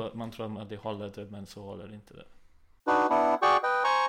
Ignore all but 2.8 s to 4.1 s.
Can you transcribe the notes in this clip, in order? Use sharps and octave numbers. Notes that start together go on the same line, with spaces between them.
D4 D#4 F#4 B4
B3 D4 E4
F#4 G#4 D5 G5 C#6
B4 D#5 G5
C5 G#5 A#5 C#6